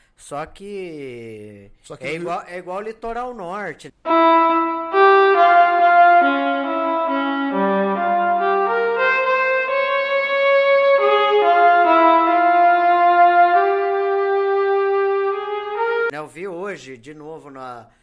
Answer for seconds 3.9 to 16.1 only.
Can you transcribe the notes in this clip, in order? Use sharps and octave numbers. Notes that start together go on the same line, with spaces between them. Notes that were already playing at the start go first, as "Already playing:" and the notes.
E4
G4
F4
F4
C#4
E4
C#4
G3
F4
G4
A#4
C5
C5
C#5
G#4
F4
E4
F4
G4
G#4
A#4